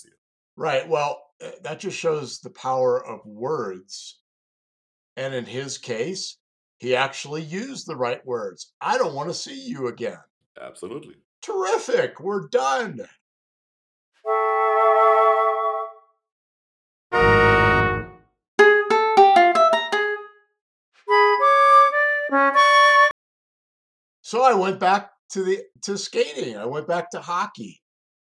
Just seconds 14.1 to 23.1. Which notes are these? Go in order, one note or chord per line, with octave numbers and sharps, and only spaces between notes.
A4 E5 G5 C#6
G#1 F2 A2 F#4 A#4 D#5 A#5
G#4
A4
G4
F4
E5
A#5
G#4
G#4 B5
C#5 D6
D5
C#4
D5 C#6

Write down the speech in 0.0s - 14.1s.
see you. Right. Well, eh, that just shows the power of words. And in his case, he actually used the right words. I don't want to see you again. Absolutely. Terrific. We're done.